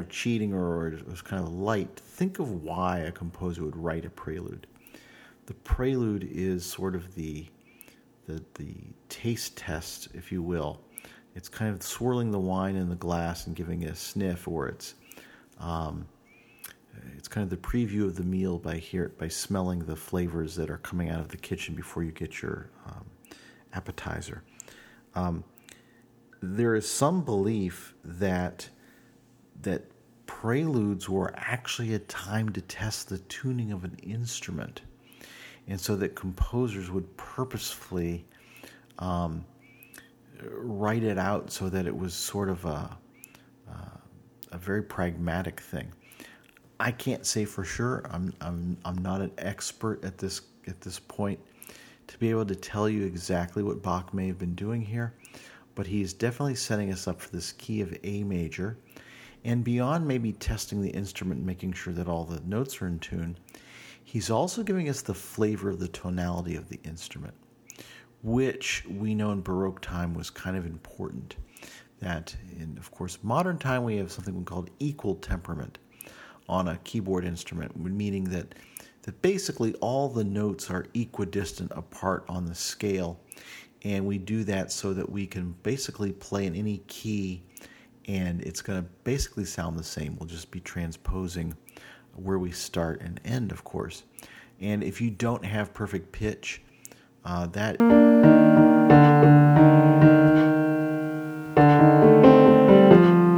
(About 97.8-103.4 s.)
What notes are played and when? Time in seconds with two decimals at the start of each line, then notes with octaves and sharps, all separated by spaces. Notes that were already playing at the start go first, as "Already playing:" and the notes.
Already playing: A#3
97.90 D4
98.23 D#3
98.56 D#3
98.90 D3
99.23 D3
99.56 D#3
100.01 D#3
101.57 D3
101.79 D#3
102.02 A3
102.23 C4
102.46 A3
102.68 G3
102.91 F3